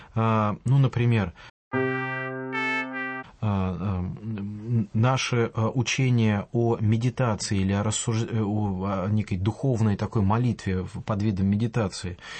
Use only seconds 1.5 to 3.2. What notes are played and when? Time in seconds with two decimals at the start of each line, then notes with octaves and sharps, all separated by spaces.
1.73 C3 G4
2.53 A4
2.93 G4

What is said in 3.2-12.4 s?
э, наше учение о медитации или о, рассуж... о некой духовной такой молитве под видом медитации,